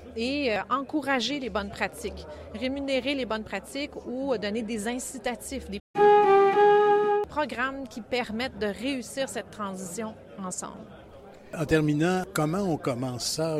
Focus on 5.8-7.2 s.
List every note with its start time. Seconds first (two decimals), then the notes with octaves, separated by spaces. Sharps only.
5.97 G#4
6.26 G4
6.56 G#4